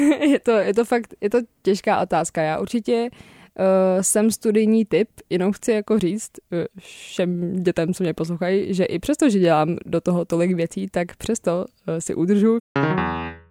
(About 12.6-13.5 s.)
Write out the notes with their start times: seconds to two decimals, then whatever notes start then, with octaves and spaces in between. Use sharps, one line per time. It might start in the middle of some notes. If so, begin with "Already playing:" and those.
12.76 C#3
12.83 D#3
12.90 F#3
12.97 E2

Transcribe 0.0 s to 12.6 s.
je, to, je to fakt, je to těžká otázka. Já určitě uh, jsem studijní typ, jenom chci jako říct uh, všem dětem, co mě poslouchají, že i přesto, že dělám do toho tolik věcí, tak přesto uh, si udržu